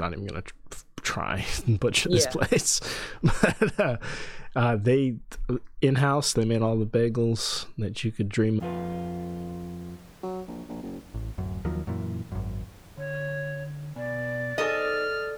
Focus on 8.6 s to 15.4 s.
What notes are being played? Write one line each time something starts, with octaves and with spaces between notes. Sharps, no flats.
F2 F4 B4
F#3
A#1
A#1
F#1
A1
D1 F#2
D#2 D#3 F3 F#3
F#2 A#2 E3
G#1 F#2
D3 C#5
B2 B3 D5 G#5
D#4 G#4 A4 C5 D#5 F6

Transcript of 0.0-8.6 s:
not even going to try and butcher this yeah. place. but uh, uh, they, in house, they made all the bagels that you could dream